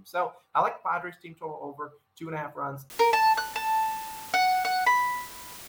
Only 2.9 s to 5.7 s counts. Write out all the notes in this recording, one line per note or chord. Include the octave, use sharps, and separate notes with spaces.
A#4
A5
F#6
A5
F#5
F#5
B5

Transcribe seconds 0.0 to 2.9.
So I like Padres team total over two and a half runs.